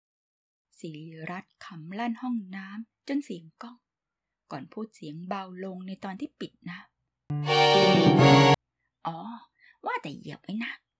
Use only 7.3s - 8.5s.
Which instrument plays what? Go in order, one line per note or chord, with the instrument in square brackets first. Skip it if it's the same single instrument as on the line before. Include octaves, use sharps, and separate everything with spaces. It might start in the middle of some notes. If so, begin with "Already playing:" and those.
Already playing: [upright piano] D3
[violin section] F#4 A#4 D5 G5
[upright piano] G3
F#3
E3
D3
[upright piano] C#3 [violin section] D4 A#4 C#5 F#5
[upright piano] D3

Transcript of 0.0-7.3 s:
สิริรัตน์ขำลั่นห้องน้ำจนเสียงก้องก่อนพูดเสียงเบาลงในตอนที่ปิดนะ